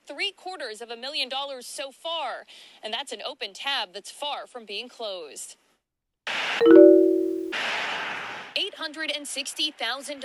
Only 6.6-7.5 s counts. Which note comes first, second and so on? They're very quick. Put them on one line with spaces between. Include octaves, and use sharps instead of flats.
A#4 E4 F#4 D5